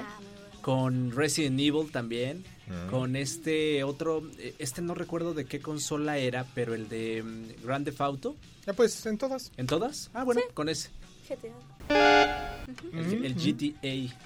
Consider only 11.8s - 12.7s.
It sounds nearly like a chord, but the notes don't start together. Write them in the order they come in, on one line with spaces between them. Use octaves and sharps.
D4 G#4 F5 F#5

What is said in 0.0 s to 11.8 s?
Ah. Con Resident Evil también. Mm. Con este otro. eh, Este no recuerdo de qué consola era, pero el de mm, Grand Theft Auto. Ya pues, en todas. ¿En todas? Ah, bueno, con ese. GTA.